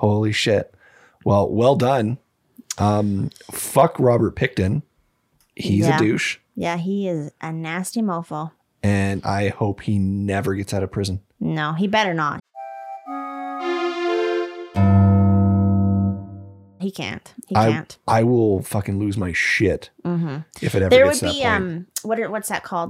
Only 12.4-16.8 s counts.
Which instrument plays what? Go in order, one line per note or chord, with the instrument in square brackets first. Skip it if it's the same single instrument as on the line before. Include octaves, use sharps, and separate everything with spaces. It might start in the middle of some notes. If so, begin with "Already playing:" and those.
[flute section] E5 G5
C#4 F#5 D#6
[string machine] F4
[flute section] A4 C5
[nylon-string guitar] E2 G2